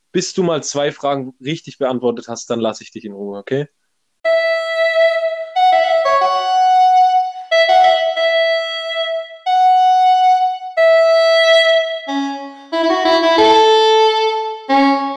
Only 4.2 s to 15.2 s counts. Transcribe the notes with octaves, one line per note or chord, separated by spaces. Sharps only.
E5
F#5
E5
F#5
E5
C#5
F#5
E5
F#5
E5
E5
F#5
E5
C#4
E4
E4
F#4
E4
E4
A4
C#4